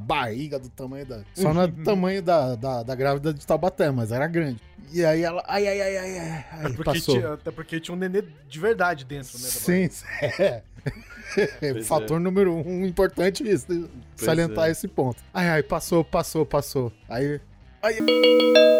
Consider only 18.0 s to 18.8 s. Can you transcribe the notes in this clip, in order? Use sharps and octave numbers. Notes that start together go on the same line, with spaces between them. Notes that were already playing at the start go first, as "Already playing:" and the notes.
Already playing: A#3 D#4
B4
B4
B4
D#5